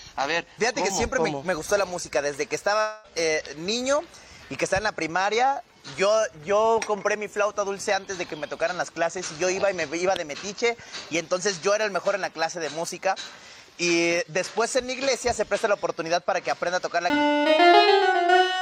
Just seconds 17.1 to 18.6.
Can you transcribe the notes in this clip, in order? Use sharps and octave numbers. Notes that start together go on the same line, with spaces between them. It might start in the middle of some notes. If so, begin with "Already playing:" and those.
Already playing: D4
D#4
F4
G#4
G4
F#4
F4
F#4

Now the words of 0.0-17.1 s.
A ver, Fíjate que ¿cómo, siempre me, gustó la música, desde que estaba eh, niño y que estaba en la primaria. Yo, yo compré mi flauta dulce antes de que me tocaran las clases y yo iba y me iba de metiche y entonces yo era el mejor en la clase de música. Y después en la iglesia se presta la oportunidad para que aprenda a tocar la